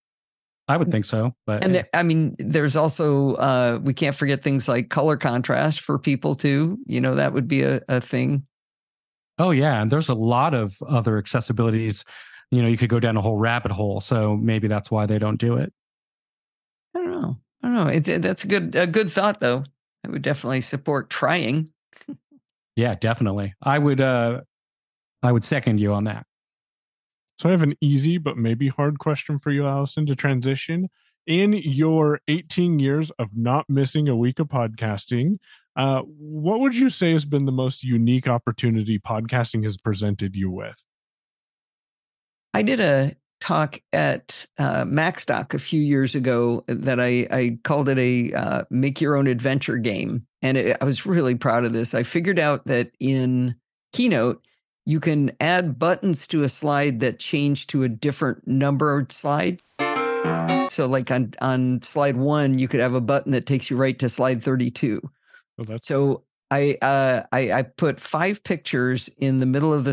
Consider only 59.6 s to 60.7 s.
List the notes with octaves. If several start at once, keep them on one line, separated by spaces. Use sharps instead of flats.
D4 F4 A4
C4 A#4
E2
C4 F#4 C#5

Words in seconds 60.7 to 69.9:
So, like on, on slide one, you could have a button that takes you right to slide 32. Oh, that's so I, uh, I, I put five pictures in the middle of the